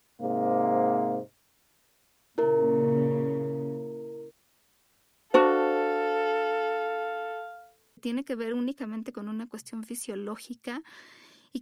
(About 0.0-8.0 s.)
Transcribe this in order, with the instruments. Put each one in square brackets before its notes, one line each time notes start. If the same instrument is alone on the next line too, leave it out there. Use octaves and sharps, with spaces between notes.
[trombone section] G#2 C3 A#3
[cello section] A#2 C#3 [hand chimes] E4 A#4
[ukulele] D4 F#4 [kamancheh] A4 [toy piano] C5 [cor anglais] F5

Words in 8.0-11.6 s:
tiene que ver únicamente con una cuestión fisiológica y